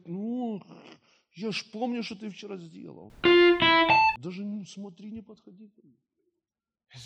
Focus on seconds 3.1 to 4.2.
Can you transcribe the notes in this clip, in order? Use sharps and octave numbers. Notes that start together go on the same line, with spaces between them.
F4
E4
A5